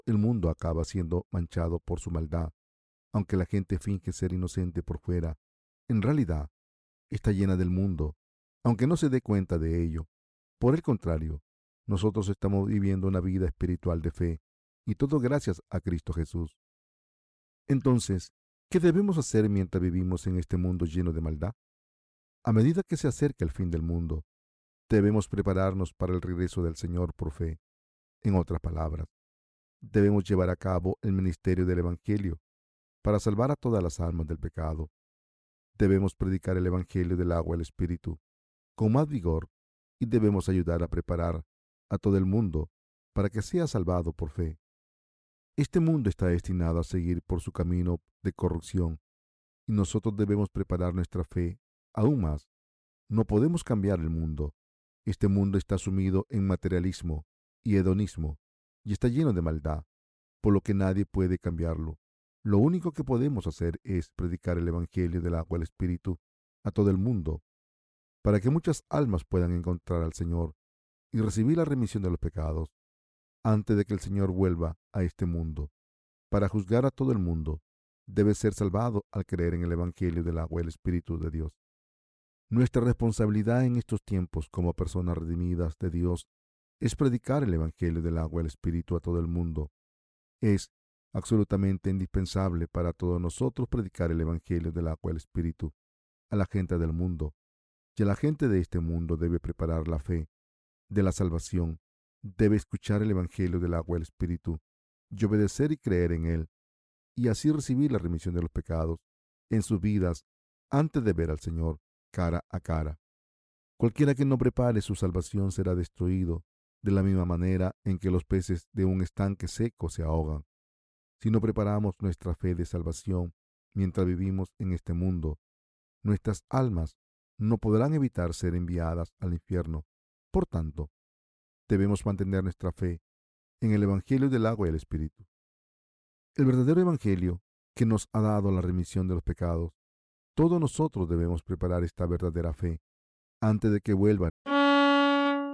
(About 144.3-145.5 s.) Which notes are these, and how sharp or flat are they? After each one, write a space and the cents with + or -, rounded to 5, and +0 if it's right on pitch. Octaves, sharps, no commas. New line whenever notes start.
C#4 +35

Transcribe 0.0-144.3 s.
el mundo acaba siendo manchado por su maldad. Aunque la gente finge ser inocente por fuera, en realidad está llena del mundo, aunque no se dé cuenta de ello. Por el contrario, nosotros estamos viviendo una vida espiritual de fe, y todo gracias a Cristo Jesús. Entonces, ¿qué debemos hacer mientras vivimos en este mundo lleno de maldad? A medida que se acerca el fin del mundo, debemos prepararnos para el regreso del Señor por fe. En otras palabras, debemos llevar a cabo el ministerio del Evangelio para salvar a todas las almas del pecado. Debemos predicar el Evangelio del agua y el Espíritu con más vigor y debemos ayudar a preparar a todo el mundo para que sea salvado por fe. Este mundo está destinado a seguir por su camino de corrupción y nosotros debemos preparar nuestra fe aún más. No podemos cambiar el mundo. Este mundo está sumido en materialismo y hedonismo y está lleno de maldad, por lo que nadie puede cambiarlo. Lo único que podemos hacer es predicar el Evangelio del agua del Espíritu a todo el mundo, para que muchas almas puedan encontrar al Señor y recibir la remisión de los pecados antes de que el Señor vuelva a este mundo. Para juzgar a todo el mundo, debe ser salvado al creer en el Evangelio del agua y el Espíritu de Dios. Nuestra responsabilidad en estos tiempos como personas redimidas de Dios es predicar el Evangelio del agua y el Espíritu a todo el mundo. Es absolutamente indispensable para todos nosotros predicar el Evangelio del agua y el Espíritu a la gente del mundo. A la gente de este mundo debe preparar la fe de la salvación, debe escuchar el Evangelio del agua y el Espíritu, y obedecer y creer en él, y así recibir la remisión de los pecados en sus vidas antes de ver al Señor cara a cara. Cualquiera que no prepare su salvación será destruido, de la misma manera en que los peces de un estanque seco se ahogan. Si no preparamos nuestra fe de salvación mientras vivimos en este mundo, nuestras almas no podrán evitar ser enviadas al infierno por tanto, debemos mantener nuestra fe en el Evangelio del agua y el Espíritu. El verdadero Evangelio que nos ha dado la remisión de los pecados. Todos nosotros debemos preparar esta verdadera fe antes de que vuelva